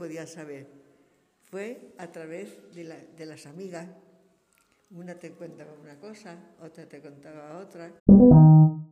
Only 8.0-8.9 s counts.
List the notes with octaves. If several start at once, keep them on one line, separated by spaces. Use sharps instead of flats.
G3
B3
D#3